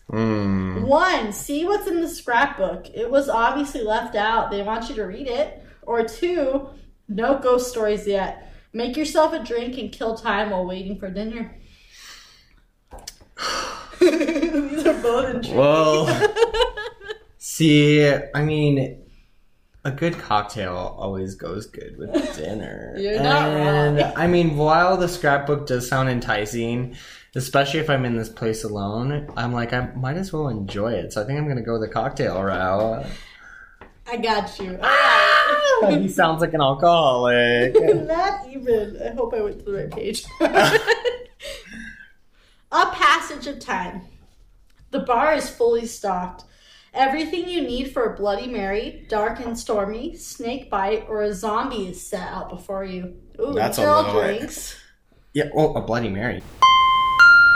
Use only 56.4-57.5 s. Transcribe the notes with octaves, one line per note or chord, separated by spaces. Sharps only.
C6
F6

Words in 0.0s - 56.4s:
Mm. One, see what's in the scrapbook. It was obviously left out. They want you to read it. Or two, no ghost stories yet. Make yourself a drink and kill time while waiting for dinner. These are both intriguing. Well, see, I mean, a good cocktail always goes good with dinner. You're not and, wrong. I mean, while the scrapbook does sound enticing, especially if I'm in this place alone, I'm like, I might as well enjoy it. So I think I'm gonna go the cocktail route. I got you. Alright. Ah! he sounds like an alcoholic. Not even. I hope I went to the right page. A passage of time. The bar is fully stocked. Everything you need for a Bloody Mary, dark and stormy, snake bite, or a zombie is set out before you. Ooh, That's a all drinks. yeah, well, a Bloody Mary.